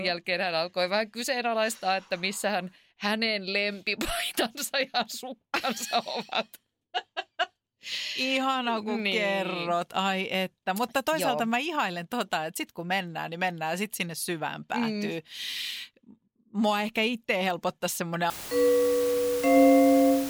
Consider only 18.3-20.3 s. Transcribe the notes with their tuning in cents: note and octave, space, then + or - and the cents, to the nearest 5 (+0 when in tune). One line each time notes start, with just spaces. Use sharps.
C#4 +40 B4 -20
C#4 +0 C5 +0 F5 -20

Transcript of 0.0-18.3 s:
jälkeen hän alkoi vähän kyseenalaistaa, että missä hän hänen lempipaitansa ja sukkansa ovat. Ihana kun niin. kerrot, ai että. Mutta toisaalta Joo. mä ihailen tota, että sit kun mennään, niin mennään sit sinne syvään päätyy. Mm. Mua ehkä itse helpottaa semmoinen